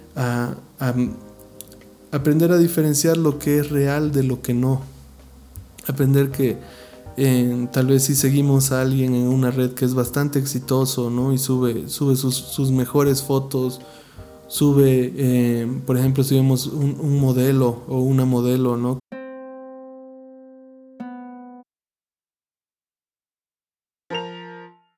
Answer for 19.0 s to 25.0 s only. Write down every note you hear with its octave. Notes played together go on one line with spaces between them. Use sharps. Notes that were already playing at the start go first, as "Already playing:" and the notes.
C4
B3
F3 A#4 F7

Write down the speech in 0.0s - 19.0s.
a, aprender a diferenciar lo que es real de lo que no. Aprender que eh, tal vez si seguimos a alguien en una red que es bastante exitoso, ¿no? Y sube, sube sus, mejores fotos, sube, eh, por ejemplo, si vemos un, modelo o una modelo, ¿no?